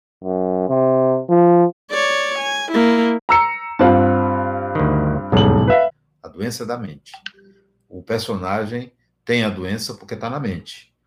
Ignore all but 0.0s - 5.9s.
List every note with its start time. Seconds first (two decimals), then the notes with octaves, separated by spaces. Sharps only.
0.24 F#2
0.69 C3
1.29 F3
1.91 C#5 D5
2.39 G#5
2.72 A#3 E4
3.29 A#5 E6 C#7
3.79 G2 C4 F4 F#5 A5
4.75 D2 D#3
5.32 D#1 B1 E2 G#2 F#7
5.68 B4 E5 F5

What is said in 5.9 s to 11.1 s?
A doença é da mente. O personagem tem a doença porque está na mente.